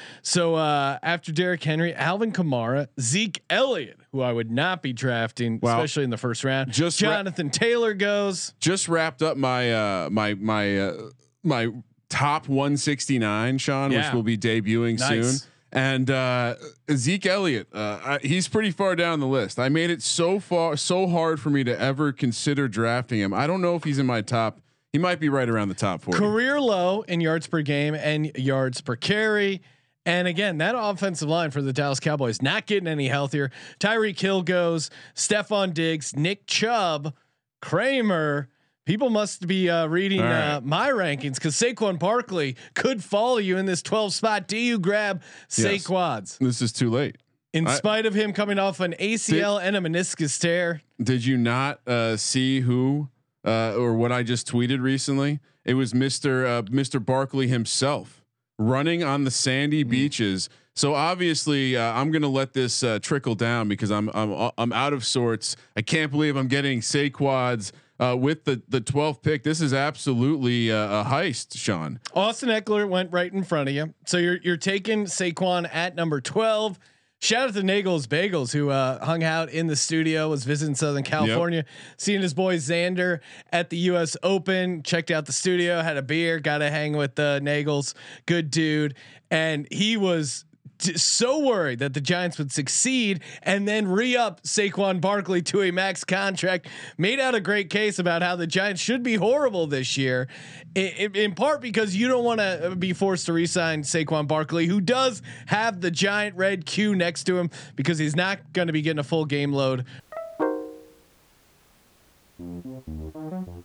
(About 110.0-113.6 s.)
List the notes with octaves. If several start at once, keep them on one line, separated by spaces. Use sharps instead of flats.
D#5 E5
D#4 F#4 G4 A#4 C5
F2
C3
D#2
D#3
F#3
F2